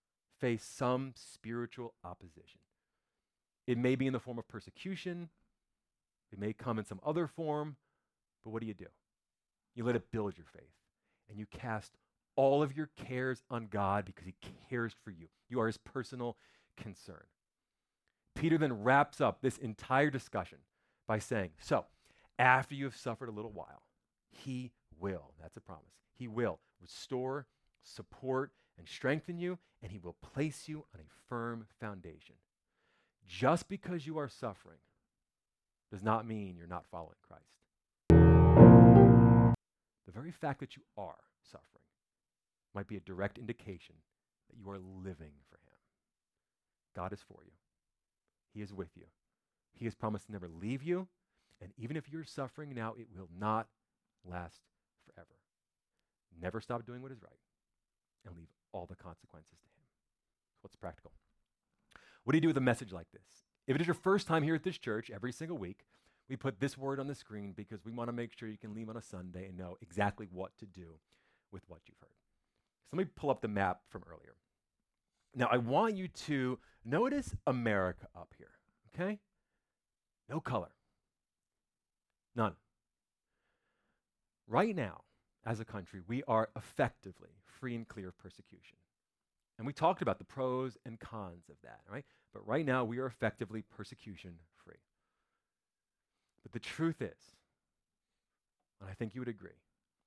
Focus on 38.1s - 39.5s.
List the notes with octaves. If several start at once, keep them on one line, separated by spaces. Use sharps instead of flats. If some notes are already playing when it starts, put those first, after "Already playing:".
Already playing: E1 E2 C#3
C2 A#2 F3
G4